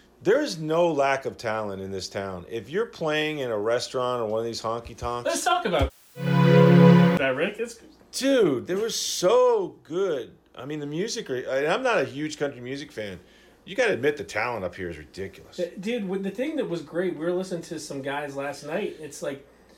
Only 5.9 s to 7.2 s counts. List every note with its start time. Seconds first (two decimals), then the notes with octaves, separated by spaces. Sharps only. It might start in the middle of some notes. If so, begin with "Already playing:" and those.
6.14 C#3 F3 B4
6.70 B4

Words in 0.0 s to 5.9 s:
There is no lack of talent in this town. If you're playing in a restaurant or one of these honky tonks, let's talk about